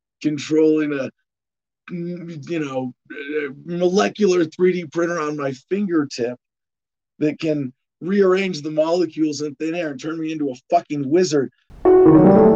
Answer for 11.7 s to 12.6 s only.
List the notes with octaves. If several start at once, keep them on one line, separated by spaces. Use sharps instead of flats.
F#4
D#3
F#3
G3
A3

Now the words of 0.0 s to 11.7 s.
controlling a you know molecular 3D printer on my fingertip that can rearrange the molecules in thin air and turn me into a fucking wizard.